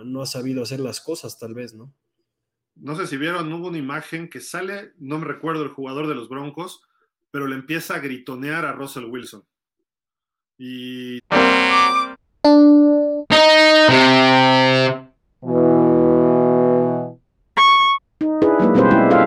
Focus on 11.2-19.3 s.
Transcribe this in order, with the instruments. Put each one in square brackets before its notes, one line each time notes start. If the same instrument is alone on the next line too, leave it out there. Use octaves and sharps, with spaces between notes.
[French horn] F#3 [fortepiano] G3 A#3 C4
[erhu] D6
[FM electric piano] D4
[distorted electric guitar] D#4
C3
[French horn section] B2 E3
[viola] C#6
[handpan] D#4
D4 E4 G#4 B4
F#3 G#3 A#3 B4
B2 G3 C4 G4 B4 C5
G#3 C#4 E4 G4
F4 A4 E5 F5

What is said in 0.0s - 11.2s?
no ha sabido hacer las cosas, tal vez, ¿no? No sé si vieron, hubo una imagen que sale, no me recuerdo el jugador de los Broncos, pero le empieza a gritonear a Russell Wilson. Y